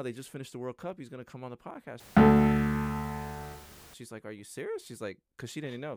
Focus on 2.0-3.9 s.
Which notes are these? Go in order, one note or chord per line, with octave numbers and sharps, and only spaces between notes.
D2 A4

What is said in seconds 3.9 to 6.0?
She's like, "Are you serious?" She's like, "Cause she didn't know.